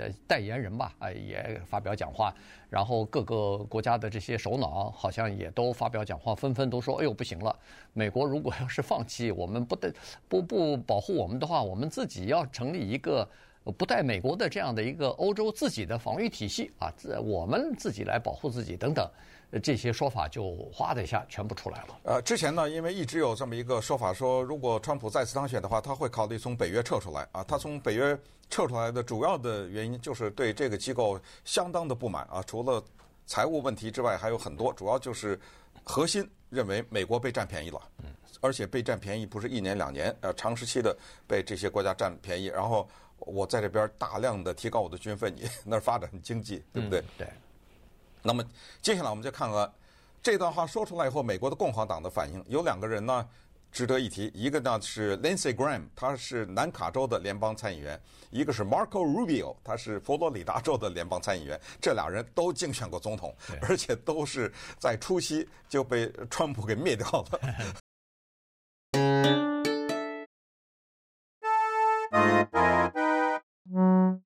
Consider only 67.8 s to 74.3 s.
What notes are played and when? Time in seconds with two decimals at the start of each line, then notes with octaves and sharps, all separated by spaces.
68.94 C#3
69.24 D4
69.65 A4
69.89 E5
71.44 A4 A5
72.13 G#2 A3 F4 D#5 D#6
72.55 F2 E4 F4 A#4 D#5 G#5
72.96 D#4 B4 G5
73.68 F#3